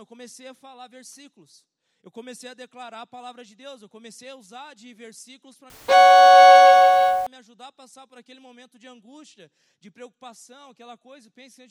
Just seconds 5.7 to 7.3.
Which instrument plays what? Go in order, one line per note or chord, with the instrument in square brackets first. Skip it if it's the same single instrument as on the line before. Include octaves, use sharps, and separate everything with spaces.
[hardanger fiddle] C#5 F#5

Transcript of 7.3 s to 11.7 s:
me ajudar a passar por aquele momento de angústia, de preocupação, aquela coisa, pense antes